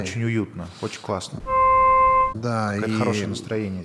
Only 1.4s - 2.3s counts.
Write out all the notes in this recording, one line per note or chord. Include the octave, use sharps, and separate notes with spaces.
C5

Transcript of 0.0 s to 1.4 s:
очень уютно, очень классно.